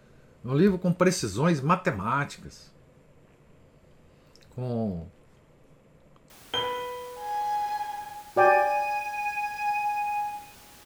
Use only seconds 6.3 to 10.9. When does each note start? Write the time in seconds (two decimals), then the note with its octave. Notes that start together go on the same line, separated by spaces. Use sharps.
6.54 B4 G7
7.18 G#5
8.36 F#4 D5 G5 G#5